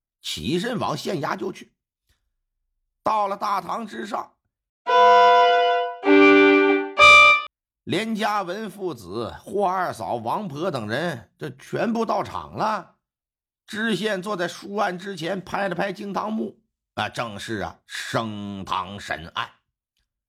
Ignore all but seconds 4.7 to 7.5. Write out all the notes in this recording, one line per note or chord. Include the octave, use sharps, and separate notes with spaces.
B4 F5
D4 G4
D5 D#6